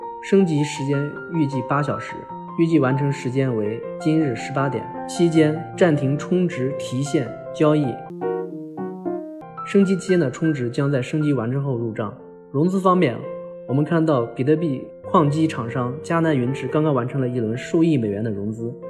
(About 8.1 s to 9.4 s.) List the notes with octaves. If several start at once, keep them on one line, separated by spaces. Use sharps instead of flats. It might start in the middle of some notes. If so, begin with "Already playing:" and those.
Already playing: F3
D#4 F#4 A#4
D#3
F#3 F#4
D#4 F4